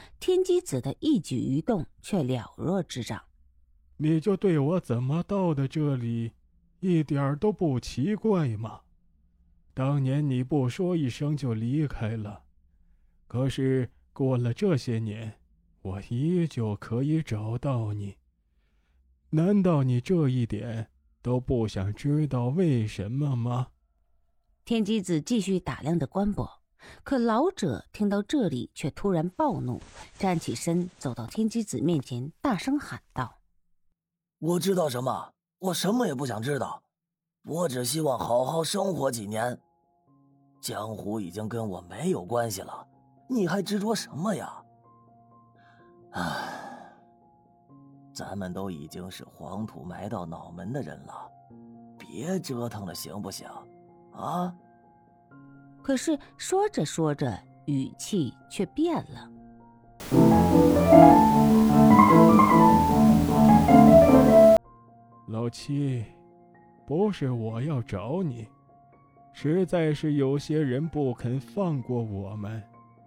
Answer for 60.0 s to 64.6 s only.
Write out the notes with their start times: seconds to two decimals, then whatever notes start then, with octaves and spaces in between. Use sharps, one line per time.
60.11 C3 E3 A3
60.31 F2 G#5
60.51 E3 B3 D4
60.71 F2
60.76 D5
60.85 E5
60.91 E3 B3 D4 F5
61.02 G#5
61.10 D2 A5
61.31 D3 A3
61.50 D2
61.69 D3 A3
61.90 G#2 B5
61.99 C6
62.08 E3 A3 B5
62.29 G#2 D6
62.39 C6
62.49 E3 A3 B5
62.59 A5
62.69 E1
62.89 D2 D3 A3
63.09 E1
63.28 D2 D3 A3
63.49 E1 G#5
63.68 D2 D3 A3 C4 F5
63.87 E1 E5
64.02 D5
64.08 D2 D3 A3 C4
64.14 C5
64.28 D2 E5